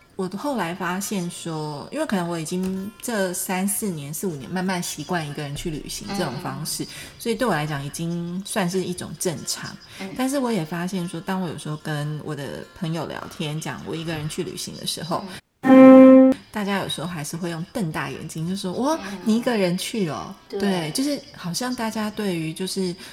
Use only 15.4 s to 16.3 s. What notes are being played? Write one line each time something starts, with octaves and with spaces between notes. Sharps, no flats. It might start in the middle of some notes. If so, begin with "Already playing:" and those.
C4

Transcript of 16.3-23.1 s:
大家有时候还是会用瞪大眼睛，就说：“哇，你一个人去哦？”对对，就是好像大家对于就是